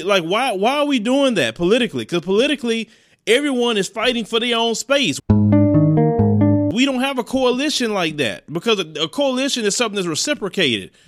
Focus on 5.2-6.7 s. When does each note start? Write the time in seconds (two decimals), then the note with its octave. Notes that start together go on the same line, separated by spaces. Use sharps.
5.30 G#2
5.52 D4
5.74 D#3
5.97 A#3
6.19 G#2
6.41 D4